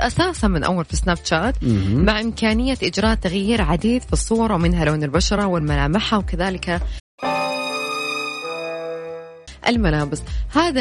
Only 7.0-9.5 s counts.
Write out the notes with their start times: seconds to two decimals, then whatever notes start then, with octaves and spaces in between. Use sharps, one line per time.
7.23 G3 C4 D5 A5 D#6
7.68 D3
8.42 E3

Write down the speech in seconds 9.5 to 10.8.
الملابس. هذا